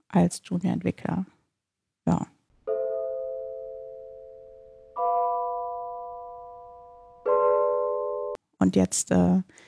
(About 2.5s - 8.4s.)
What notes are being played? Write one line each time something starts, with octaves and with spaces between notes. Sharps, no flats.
A4 C5 E5
B4 F5 B5 D6
G#4 B4 D5 A5 C6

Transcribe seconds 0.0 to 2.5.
als Junior-Entwickler. Ja,